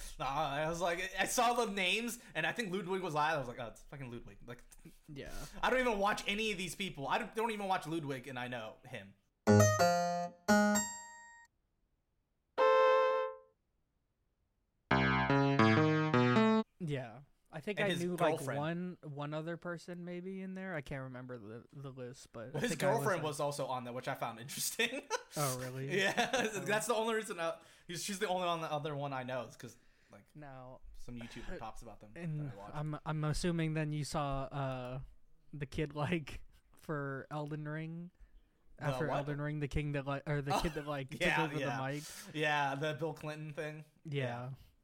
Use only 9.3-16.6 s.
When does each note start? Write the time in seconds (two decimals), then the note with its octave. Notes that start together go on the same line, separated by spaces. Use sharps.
9.47 G#2
9.60 D#5
9.79 F3
10.49 G#3
10.75 A#5
12.58 A4 C5
14.91 C2
15.30 C#3
15.59 A2
15.77 D#3
16.13 B2
16.36 A3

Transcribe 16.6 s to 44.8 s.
yeah. I think And I knew like one one other person maybe in there. I can't remember the the list, but I His girlfriend like- was also on there, which I found interesting. Oh, really? yeah, that's the only reason. I, she's the only one, the other one I know is because like Now, some YouTuber talks about them. and I'm I'm assuming then you saw uh the kid like for Elden Ring. After? Elden Ring, the king that like, or the kid that like yeah, took over yeah. the mic. yeah, the Bill Clinton thing. Yeah,